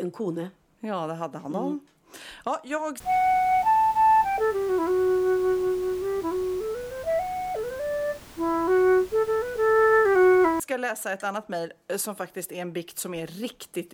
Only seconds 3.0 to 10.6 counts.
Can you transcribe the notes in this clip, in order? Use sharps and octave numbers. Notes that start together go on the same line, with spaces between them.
F#5
A5
A5
G5
A4
G4
F#4
E4
F#4
G4
E4
F#4
A4
B4
C5
E5
F#5
A4
B4
C5
D5
E4
F#4
A4
A4
B4
A4
G4
F#4
E4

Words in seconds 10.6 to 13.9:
ska läsa ett annat mejl eh, som faktiskt är en bikt som är riktigt